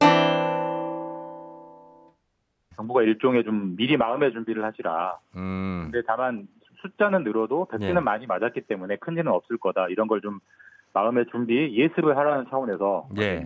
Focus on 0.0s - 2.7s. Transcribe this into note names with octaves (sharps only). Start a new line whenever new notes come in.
E3 C4 D4